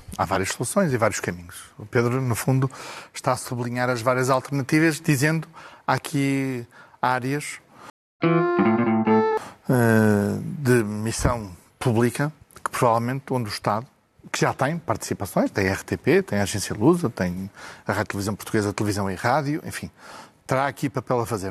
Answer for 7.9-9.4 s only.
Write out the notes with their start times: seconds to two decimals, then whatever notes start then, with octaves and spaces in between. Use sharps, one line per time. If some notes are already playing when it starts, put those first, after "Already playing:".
8.23 E3 F4
8.59 G2
8.65 A2
8.78 A#2
8.86 A2
9.07 A2 A4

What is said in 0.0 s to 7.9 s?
Há várias soluções e vários caminhos. O Pedro, no fundo, está a sublinhar as várias alternativas, dizendo há aqui áreas